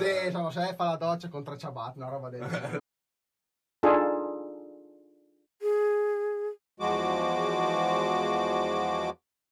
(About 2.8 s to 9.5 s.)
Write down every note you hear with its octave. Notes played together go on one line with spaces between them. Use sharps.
D4 D#4 F4 G#4 A4
G#4
E2 F3 G#3 F#4 D6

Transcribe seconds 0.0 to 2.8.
Sì, insomma, se fa la doccia con tre ciabatte, una roba del genere.